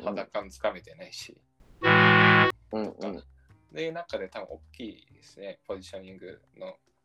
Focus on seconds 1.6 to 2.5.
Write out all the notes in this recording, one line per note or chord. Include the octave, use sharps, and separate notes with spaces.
A2 E3 G#3 F#4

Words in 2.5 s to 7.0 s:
うん、とか、うん。でいう中で多分大きいですね、ポジショニングの